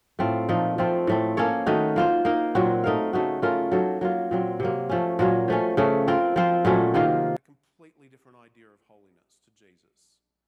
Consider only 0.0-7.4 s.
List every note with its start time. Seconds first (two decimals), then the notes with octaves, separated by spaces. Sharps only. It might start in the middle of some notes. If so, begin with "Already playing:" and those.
0.19 A2 A3 C4 F4
0.49 A#2 F3 A3 D#4
0.78 F3 A3 C4 F4
1.07 A2 A3 C4
1.37 A#3 C#4 A4 C#5
1.66 D#3 A3 D#4 F#4
1.96 A#3 F4 C5
2.25 A#3 D#4 A#4
2.55 A#2 F#3 C4 F#4
2.84 A3 D#4 A#4 F5
3.13 C#3 A3 D#4 F#4
3.42 A3 C#4 F4 A#4
3.72 F#3 A#3 D#4 A4
4.01 F#3 A#3 F4
4.31 A#2 F#3 C4
4.60 C3 F#3 A#3
4.89 F3 A3 C#4
5.19 A#2 F#3 A#3 C#4
5.48 F3 A3 C#4
5.77 C#3 A3 C#4
6.08 C4 F4 A#4
6.36 F3 C4 F4 C5
6.65 A#2 F#3 A3 C#4
6.94 C3 D#3 A#3 F4